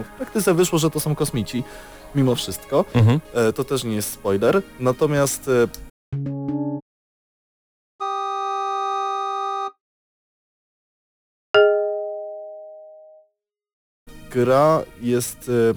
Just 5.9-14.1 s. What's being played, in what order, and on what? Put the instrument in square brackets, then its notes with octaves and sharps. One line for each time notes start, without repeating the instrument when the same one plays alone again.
[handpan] C#3
C#4
D4
[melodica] G4 D#6
[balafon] G#4 [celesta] D#5 G5